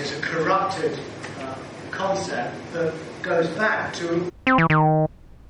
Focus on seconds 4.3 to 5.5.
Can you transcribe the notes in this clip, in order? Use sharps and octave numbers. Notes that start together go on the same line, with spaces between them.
C4
E3
D#3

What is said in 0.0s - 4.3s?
is a corrupted uh, concept that goes back to